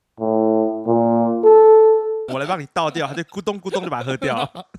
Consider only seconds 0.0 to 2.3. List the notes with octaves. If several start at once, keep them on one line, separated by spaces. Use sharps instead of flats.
A2
A#2
A4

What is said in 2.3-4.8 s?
我来帮你倒掉。他就咕咚咕咚就把它喝掉。